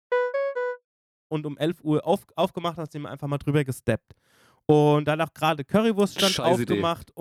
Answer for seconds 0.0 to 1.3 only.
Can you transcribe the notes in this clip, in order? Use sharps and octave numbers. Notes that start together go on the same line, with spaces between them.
B4
C#5
B4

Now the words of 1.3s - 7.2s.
und um 11 Uhr auf, aufgemacht hat, sind wir einfach mal drüber gesteppt. Und dann auch gerade Currywurst stand Scheiße aufgemacht Idee.